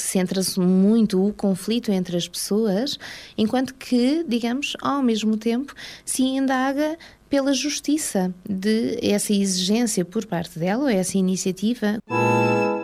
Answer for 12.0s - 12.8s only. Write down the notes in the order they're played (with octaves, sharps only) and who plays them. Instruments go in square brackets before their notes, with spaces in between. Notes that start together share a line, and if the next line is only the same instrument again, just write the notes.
[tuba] A#2 [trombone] G#3 [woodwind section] B3 C#4 E4 [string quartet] A5 E6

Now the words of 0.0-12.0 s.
se centra-se muito o conflito entre as pessoas, enquanto que, digamos, ao mesmo tempo, se indaga pela justiça de essa exigência por parte dela, ou essa iniciativa,